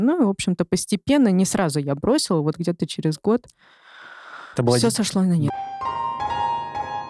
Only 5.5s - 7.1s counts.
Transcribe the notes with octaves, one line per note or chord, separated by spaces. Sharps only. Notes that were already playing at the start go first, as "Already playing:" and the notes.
Already playing: G5
C6
A#5
G#5
A#5
G#5